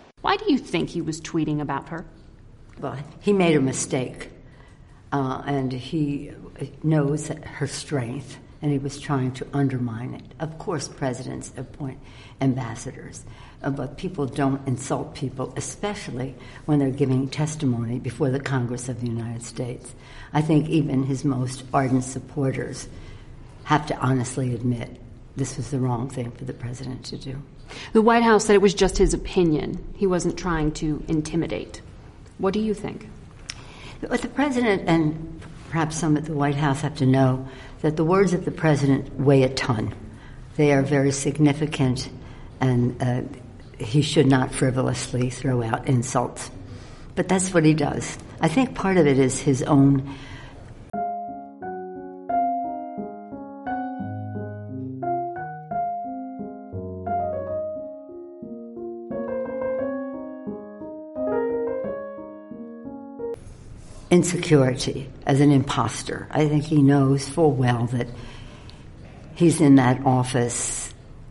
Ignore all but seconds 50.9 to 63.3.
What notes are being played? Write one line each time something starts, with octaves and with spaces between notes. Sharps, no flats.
G#3 F5
C#4
F#3 F#5
C#4
C4 F5
D#4
G#3
C#4
C4 F#5
G#2
G#3
C3
F4 F5
D#3 F#5
G#3 F5
C4
G#3
F#2
G#3 F5
D#5
C#5
D#4
D#5
C#4
F4
A#3
F4
A#3 C#5
C5
C#4 C5
C5
C4 C#5
D#4
G#3
D#4
C4 D#5
G#4
A#4
D#4 A#4
C5
G#3 C#5
D#4
A#3
C#4
A#4